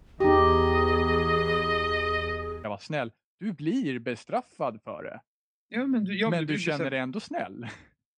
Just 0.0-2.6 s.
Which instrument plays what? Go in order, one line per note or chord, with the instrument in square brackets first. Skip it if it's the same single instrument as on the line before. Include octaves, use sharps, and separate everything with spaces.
[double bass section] E2 [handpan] D#4 G4 [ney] G#4 [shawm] D#5